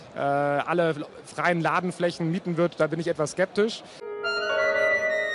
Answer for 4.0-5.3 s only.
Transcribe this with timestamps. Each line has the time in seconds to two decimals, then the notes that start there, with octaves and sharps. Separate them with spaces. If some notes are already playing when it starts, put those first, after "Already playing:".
Already playing: G#4 A#4
4.23 E5 F6
4.37 D#5 F#6
4.49 C#5
4.57 D#5 B6
4.74 D5 B6
4.82 D#5
4.91 D5 B6
5.09 A#6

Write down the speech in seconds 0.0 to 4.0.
alle freien Ladenflächen mieten wird, da bin ich etwas skeptisch.